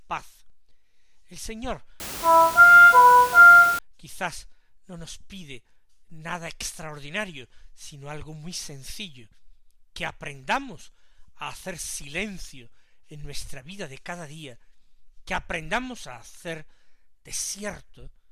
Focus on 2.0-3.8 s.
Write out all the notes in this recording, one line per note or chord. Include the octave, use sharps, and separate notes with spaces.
E4
F5
B4
F5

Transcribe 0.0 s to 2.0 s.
paz. El Señor